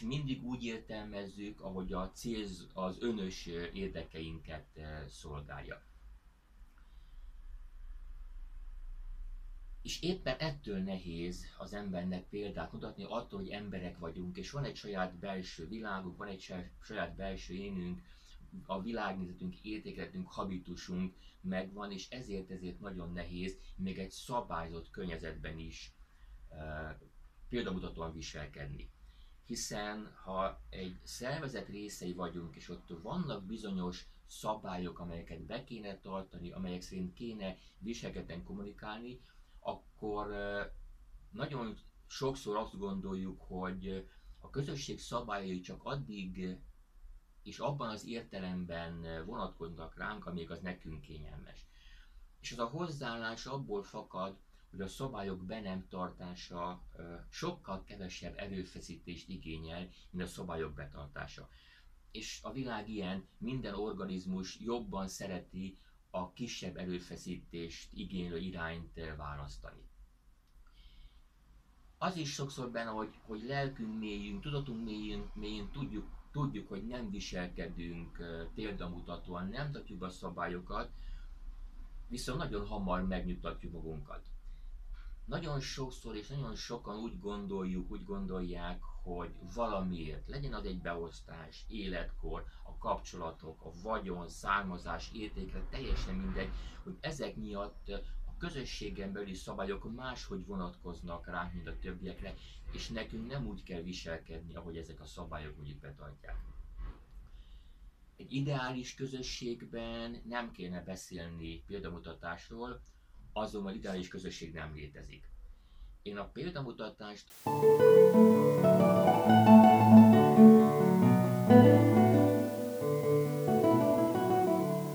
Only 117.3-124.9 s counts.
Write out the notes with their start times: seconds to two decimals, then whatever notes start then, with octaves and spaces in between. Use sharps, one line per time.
117.46 D3 A5
117.62 A4
117.68 D3
117.80 B4
117.90 F#3
117.96 A4
118.13 A3 B4
118.30 D3 B4
118.58 F#3
118.64 E5
118.80 E3 D5
118.96 D5
119.03 E3 F#5
119.14 A5
119.25 A2 F#5
119.46 A3 A5
119.63 F#5
119.69 A2
119.80 A5
119.91 A3
119.97 A5
120.13 D3 F#4
120.36 A3
120.58 D3
120.80 F#3
121.02 B2
121.24 F#3
121.47 A2 B3
121.64 D4
121.69 E3
121.80 D4
121.92 A2 F#4
122.14 B3 D4
122.36 B3
122.58 B3
122.81 D3
123.03 D3
123.25 B3
123.47 A3 F#4
123.64 E4
123.70 B2
123.81 D4
123.92 B2
123.98 E4
124.14 F#3 F#4
124.30 F#4
124.36 F#3
124.47 E4
124.58 D3